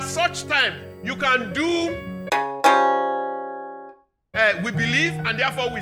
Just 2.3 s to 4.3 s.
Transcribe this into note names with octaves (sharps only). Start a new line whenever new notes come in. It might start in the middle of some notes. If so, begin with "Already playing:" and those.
C#3
F3 G3 G#3 C#4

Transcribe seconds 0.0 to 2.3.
such time, you can do,